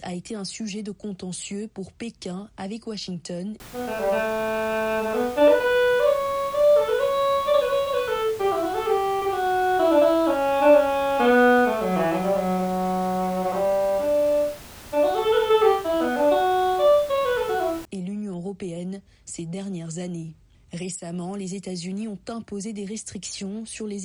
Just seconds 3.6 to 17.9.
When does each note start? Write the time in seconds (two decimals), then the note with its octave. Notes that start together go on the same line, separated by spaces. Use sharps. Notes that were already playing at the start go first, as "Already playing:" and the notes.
3.74 B3
3.87 A3
3.99 G3
4.12 A3
5.02 A3
5.14 B3
5.37 D4
5.48 B4
5.60 B4
6.00 D5
6.07 C#5
6.54 D5
6.77 A4
6.89 B4
7.00 C#5
7.47 D5
7.54 C#5
7.61 B4
7.69 C#5
7.87 C#5
7.93 B4
8.08 A4
8.40 G4
8.52 E4
8.63 F#4
8.74 A4
8.87 G4
9.22 G4
9.32 F#4
9.79 E4
9.91 D4
10.01 E4
10.27 C#4
10.62 D4
10.73 C#4
11.19 B3
11.66 A3
11.81 F#3
11.97 E3
12.12 F#3
12.24 G3
12.34 F#3
12.59 F#3
13.44 F#3
13.52 G3
13.99 D4
14.93 D4
15.04 F#4
15.15 A4
15.27 A4
15.33 B4
15.38 A4
15.50 A4
15.62 G4
15.85 E4
16.01 B3
16.17 D4
16.32 F#4
16.79 D5
17.10 C#5
17.25 B4
17.37 A4
17.49 F#4
17.60 E4